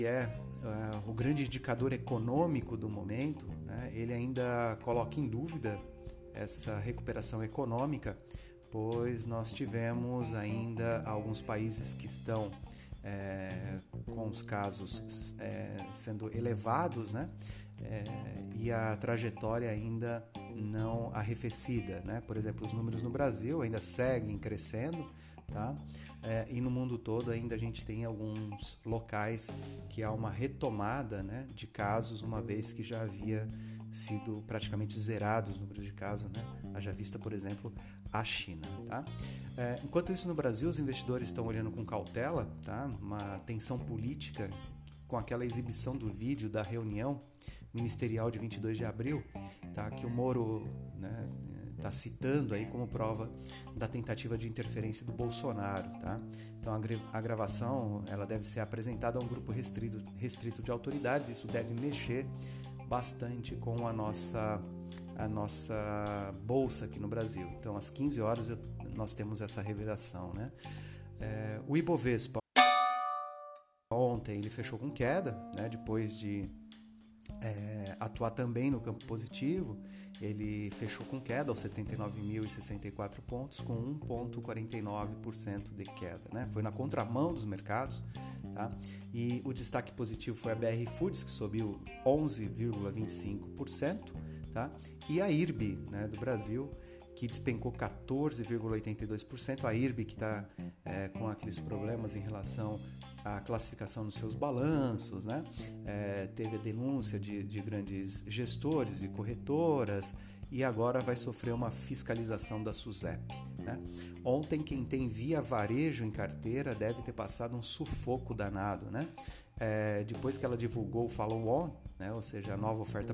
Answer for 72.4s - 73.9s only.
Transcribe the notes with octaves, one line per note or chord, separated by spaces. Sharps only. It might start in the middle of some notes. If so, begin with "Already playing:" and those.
D5 F#5 D6 D#6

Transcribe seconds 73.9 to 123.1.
ontem ele fechou com queda, né? Depois de é, atuar também no campo positivo, ele fechou com queda aos 79.064 pontos, com 1,49% de queda. Né? Foi na contramão dos mercados. Tá? E o destaque positivo foi a BR Foods, que subiu 11,25% tá? E a IRB, né, do Brasil, que despencou 14,82%. A IRB que está é, com aqueles problemas em relação à classificação dos seus balanços, né? É, teve a denúncia de, de grandes gestores e corretoras e agora vai sofrer uma fiscalização da SUSEP. Né? Ontem, quem tem via varejo em carteira deve ter passado um sufoco danado. Né? É, depois que ela divulgou o follow-on, né, ou seja, a nova oferta